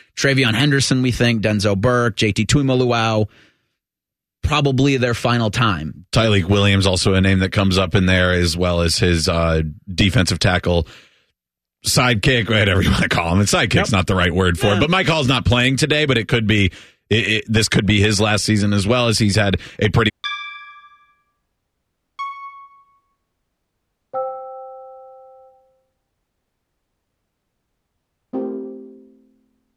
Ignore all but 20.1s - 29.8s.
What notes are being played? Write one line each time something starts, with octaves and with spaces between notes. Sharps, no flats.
D6 G#6
C#6
C5 G5 E6
A3 C4 E4 G4 A#4